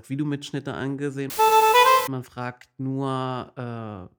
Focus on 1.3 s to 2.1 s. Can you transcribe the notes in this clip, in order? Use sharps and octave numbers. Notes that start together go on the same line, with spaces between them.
A4
A4
A4
B4
C5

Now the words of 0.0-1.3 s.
auch Videomitschnitte angesehen,